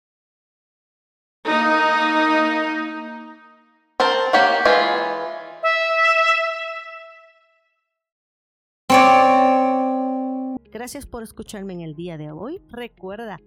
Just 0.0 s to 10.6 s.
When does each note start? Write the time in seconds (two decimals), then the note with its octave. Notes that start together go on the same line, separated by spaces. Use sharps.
1.46 A#3 D#4
4.00 C4 A#4 C5 A5
4.33 A#3 G4 C#5 F#5
4.65 E3 G#3 F4
5.62 E5
8.90 C4 C#5 D5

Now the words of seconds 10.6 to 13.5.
Gracias por escucharme en el día de hoy. Recuerda,